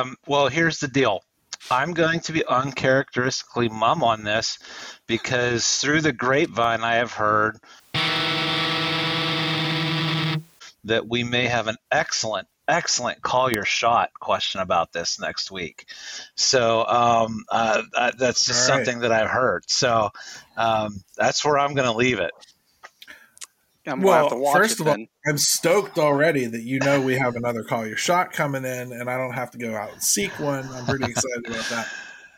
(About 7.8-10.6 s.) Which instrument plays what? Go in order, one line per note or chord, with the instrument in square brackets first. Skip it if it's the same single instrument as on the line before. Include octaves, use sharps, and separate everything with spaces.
[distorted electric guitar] D#3 E3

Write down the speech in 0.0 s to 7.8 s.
Um, well, here's the deal. I'm going to be uncharacteristically mum on this because through the grapevine, I have heard